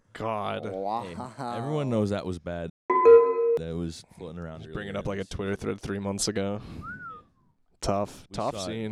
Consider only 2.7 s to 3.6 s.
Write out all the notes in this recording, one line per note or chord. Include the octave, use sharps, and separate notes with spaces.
F#4
A#4